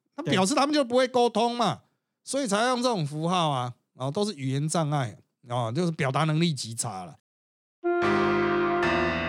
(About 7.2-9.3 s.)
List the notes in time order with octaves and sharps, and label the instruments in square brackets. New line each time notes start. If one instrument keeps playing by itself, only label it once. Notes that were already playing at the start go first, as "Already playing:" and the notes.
[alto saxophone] F4
[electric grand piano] G#1 G#2 G4
A#1 E2 A6